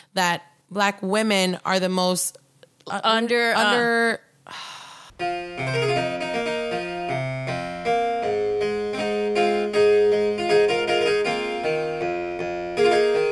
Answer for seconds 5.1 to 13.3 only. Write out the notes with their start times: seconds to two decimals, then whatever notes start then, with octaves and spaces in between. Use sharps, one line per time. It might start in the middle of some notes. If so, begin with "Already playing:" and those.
5.20 F3
5.58 C3
5.67 C5
5.74 A#4
5.82 G#4
5.88 F4
5.96 F2 D#4
6.21 D#4
6.34 A#3
6.46 D#4
6.71 F3
7.09 C3
7.47 F2 C4
7.85 A#3
8.23 G#2
8.61 G#3
8.93 C4
8.98 G#2 D#4
9.36 G#3 C4 F4
9.74 G#2 D#4 G#4
10.12 G#3
10.38 F4
10.49 G#2 D#4 G#4
10.68 F4 A#4
10.88 G#3 F4 A#4
11.01 A#4
11.06 D#4 G#4
11.25 A#3 C4 F4
11.64 D#3
12.01 F2
12.39 F2
12.77 A#3 G#4
12.84 F4
12.91 D#4 G#4
13.14 D#3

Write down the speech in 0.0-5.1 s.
that black women are the most Under uh, under